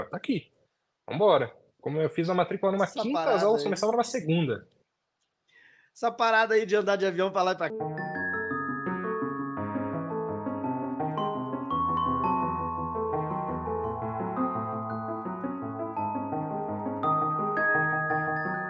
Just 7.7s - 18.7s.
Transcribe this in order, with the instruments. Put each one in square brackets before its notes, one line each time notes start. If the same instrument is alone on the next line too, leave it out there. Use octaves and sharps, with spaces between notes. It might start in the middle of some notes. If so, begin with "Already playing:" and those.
Already playing: [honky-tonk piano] A3
D#3
[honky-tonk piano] F#3 [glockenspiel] A6
[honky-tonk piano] F#2 [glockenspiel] G#6
[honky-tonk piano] A3 [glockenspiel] E6
[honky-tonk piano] C#3 [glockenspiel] D#6
[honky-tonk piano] C#3
F#3
[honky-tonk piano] A3 [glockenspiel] C#6
[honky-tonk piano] C#3
C#3
G#2
C#4
E3
[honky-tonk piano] A3 [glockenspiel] A5
[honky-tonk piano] G#2
C#4
[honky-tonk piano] C3 [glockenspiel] A5
[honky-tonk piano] C#4
D#3
[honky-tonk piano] G#3 [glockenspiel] C6
[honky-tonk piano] C3
C#4
[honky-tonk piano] E2 [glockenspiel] C#6
[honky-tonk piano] E2
[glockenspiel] C6
[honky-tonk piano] C3
[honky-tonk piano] F#3 [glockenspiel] A5
[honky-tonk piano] E2
E2
E2
A3
D#3
[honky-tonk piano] F#3 [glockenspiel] C6
[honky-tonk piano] E2 [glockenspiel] C6
[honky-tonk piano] A3 [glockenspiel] G#5
[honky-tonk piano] A2 [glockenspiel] C6
[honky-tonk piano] A2
F#3
[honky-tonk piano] C4 [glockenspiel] D#6
[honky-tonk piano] A2
A2
[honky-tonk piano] A2 [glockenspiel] F#6
[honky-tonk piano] E4
F#3
C#4
A2
E4
[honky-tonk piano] G#2 [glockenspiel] A5
[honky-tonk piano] C#4
D#3
G#3
G#2
C#4
[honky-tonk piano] D#3 [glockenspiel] D#6
[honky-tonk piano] D#3
G#3
[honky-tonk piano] D#4 [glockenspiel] G#6
[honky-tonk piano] D#3
D#3
[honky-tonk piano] D#3 [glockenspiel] A6
[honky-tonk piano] D#3
[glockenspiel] A6
[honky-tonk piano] F#3
[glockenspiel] F#6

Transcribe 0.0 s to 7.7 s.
tá aqui. Vambora. Como eu fiz a matrícula numa Essa quinta, as aulas começavam numa segunda. Essa parada aí de andar de avião pra lá e pra